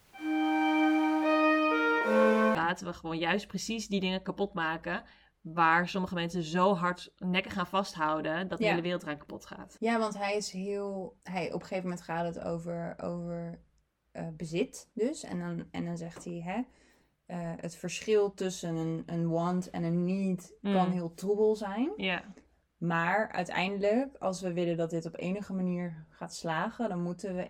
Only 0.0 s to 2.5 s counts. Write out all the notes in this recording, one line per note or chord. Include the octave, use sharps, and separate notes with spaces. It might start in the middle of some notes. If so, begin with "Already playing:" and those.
D#4 G5
D#5
A#4
A3 C5